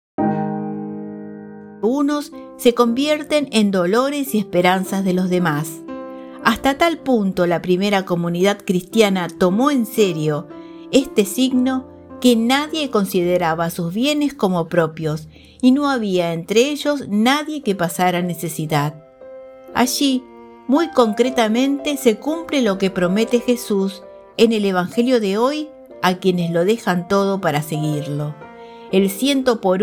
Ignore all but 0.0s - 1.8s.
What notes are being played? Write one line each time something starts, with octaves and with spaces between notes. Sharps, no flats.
D#3 G#3 D#4 G5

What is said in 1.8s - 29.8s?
unos se convierten en dolores y esperanzas de los demás. Hasta tal punto la primera comunidad cristiana tomó en serio este signo que nadie consideraba sus bienes como propios y no había entre ellos nadie que pasara necesidad. Allí, muy concretamente, se cumple lo que promete Jesús en el Evangelio de hoy a quienes lo dejan todo para seguirlo. El ciento por